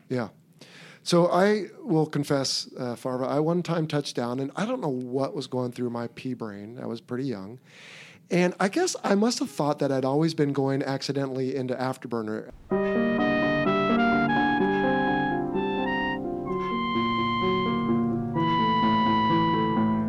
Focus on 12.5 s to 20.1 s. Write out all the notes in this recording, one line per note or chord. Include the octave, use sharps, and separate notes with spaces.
G3 D#5
A#3
D3 D#5
D3
G3 E5
A#3
F5
D3
G#5
D3
G3 G#5
C4
D3
F4
G3 A5
C4
A#5
D3
F4
F#3 C6
A#3
A#2
A#2
F#3
A#3
A#2
A#2
E3 B5
A3
A2
A2
E3
A3
A2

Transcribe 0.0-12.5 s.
Yeah. So I will confess, uh, Farva, I one time touched down, and I don't know what was going through my pea brain. I was pretty young. And I guess I must have thought that I'd always been going accidentally into afterburner